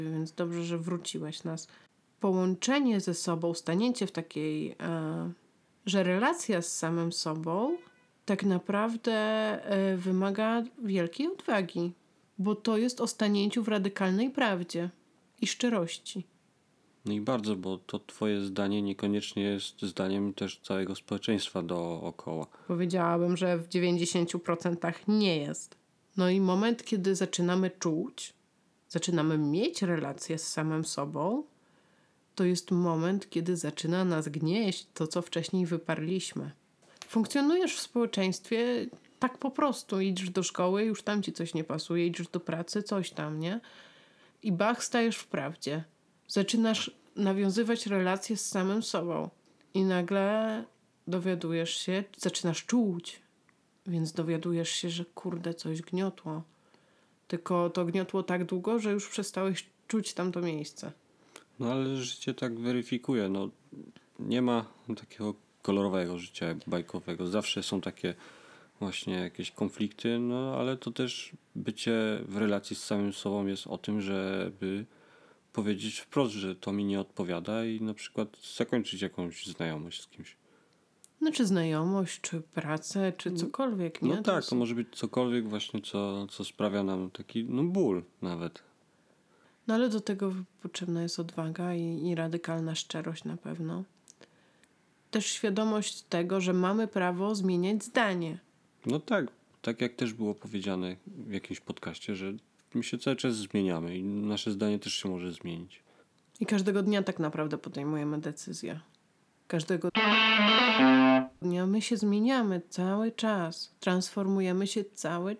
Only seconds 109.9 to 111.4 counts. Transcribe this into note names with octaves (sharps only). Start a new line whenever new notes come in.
A3
G#3
A3
G#3
A3
B3
A3
C3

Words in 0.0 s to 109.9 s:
więc dobrze, że wróciłeś nas połączenie ze sobą, staniecie w takiej, e, że relacja z samym sobą tak naprawdę e, wymaga wielkiej odwagi, bo to jest o stanięciu w radykalnej prawdzie i szczerości. No i bardzo, bo to twoje zdanie niekoniecznie jest zdaniem też całego społeczeństwa dookoła. Powiedziałabym, że w 90% nie jest. No i moment, kiedy zaczynamy czuć, zaczynamy mieć relację z samym sobą, to jest moment, kiedy zaczyna nas gnieść to, co wcześniej wyparliśmy. Funkcjonujesz w społeczeństwie tak po prostu. Idziesz do szkoły, już tam ci coś nie pasuje, idziesz do pracy, coś tam, nie? I bach, stajesz w prawdzie. Zaczynasz nawiązywać relacje z samym sobą. I nagle dowiadujesz się, zaczynasz czuć, więc dowiadujesz się, że kurde, coś gniotło. Tylko to gniotło tak długo, że już przestałeś czuć tamto miejsce. No ale życie tak weryfikuje. No, nie ma takiego kolorowego życia bajkowego. Zawsze są takie właśnie jakieś konflikty, no ale to też bycie w relacji z samym sobą jest o tym, żeby powiedzieć wprost, że to mi nie odpowiada i na przykład zakończyć jakąś znajomość z kimś. No czy znajomość, czy pracę, czy cokolwiek, nie? No tak, to może być cokolwiek właśnie, co, co sprawia nam taki no, ból nawet. No ale do tego potrzebna jest odwaga i, i radykalna szczerość na pewno. Też świadomość tego, że mamy prawo zmieniać zdanie. No tak, tak jak też było powiedziane w jakimś podcaście, że my się cały czas zmieniamy i nasze zdanie też się może zmienić. I każdego dnia tak naprawdę podejmujemy decyzję. Każdego